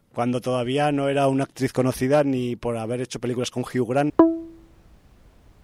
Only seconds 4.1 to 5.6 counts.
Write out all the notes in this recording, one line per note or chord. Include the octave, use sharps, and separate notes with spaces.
E4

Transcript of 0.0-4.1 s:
cuando todavía no era una actriz conocida ni por haber hecho películas con Hugh Grant